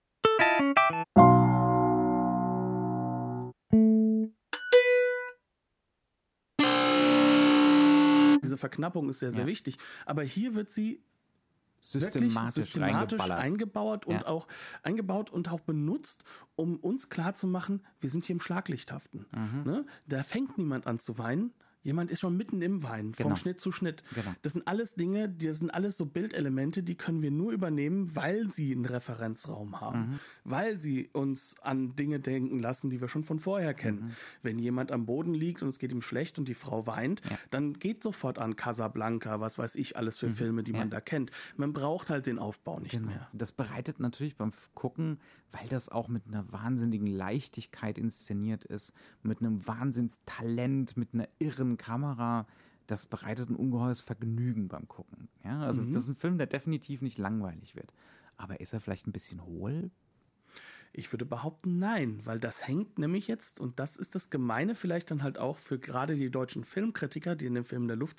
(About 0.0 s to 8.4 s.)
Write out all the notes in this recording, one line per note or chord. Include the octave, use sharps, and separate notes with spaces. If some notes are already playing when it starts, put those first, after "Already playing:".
A4
E4 F4 D#5 A5
C#4
E5 G5 D6
E3 A5
B1 F5 C6
A3
F#6
B4
D4 C5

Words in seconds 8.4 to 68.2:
Diese Verknappung ist sehr, sehr ja. wichtig. Aber hier wird sie systematisch, systematisch eingebaut und ja. auch eingebaut und auch benutzt, um uns klar zu machen, wir sind hier im Schlaglichthaften. Mhm. Ne? Da fängt niemand an zu weinen, Jemand ist schon mitten im Wein, vom genau. Schnitt zu Schnitt. Genau. Das sind alles Dinge, das sind alles so Bildelemente, die können wir nur übernehmen, weil sie einen Referenzraum haben, mhm. weil sie uns an Dinge denken lassen, die wir schon von vorher kennen. Mhm. Wenn jemand am Boden liegt und es geht ihm schlecht und die Frau weint, ja. dann geht sofort an Casablanca, was weiß ich, alles für mhm. Filme, die ja. man da kennt. Man braucht halt den Aufbau nicht genau. mehr. Das bereitet natürlich beim Gucken, weil das auch mit einer wahnsinnigen Leichtigkeit inszeniert ist, mit einem Wahnsinnstalent, mit einer irren tollen Kamera, das bereitet ein ungeheures Vergnügen beim Gucken. Ja, also mhm. das ist ein Film, der definitiv nicht langweilig wird. Aber ist er vielleicht ein bisschen hohl? Ich würde behaupten, nein, weil das hängt nämlich jetzt, und das ist das Gemeine vielleicht dann halt auch für gerade die deutschen Filmkritiker, die in dem Film in der Luft